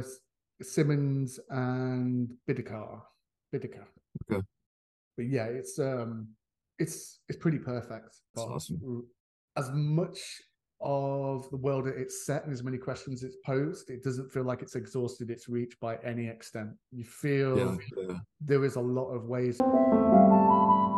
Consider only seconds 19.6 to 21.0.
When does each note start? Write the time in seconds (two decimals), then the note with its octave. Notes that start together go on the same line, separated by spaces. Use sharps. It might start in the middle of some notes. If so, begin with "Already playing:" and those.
Already playing: B3 C4
19.73 B3 E5
19.92 A3
20.12 G3 F5
20.30 A5
20.50 B5
20.68 B5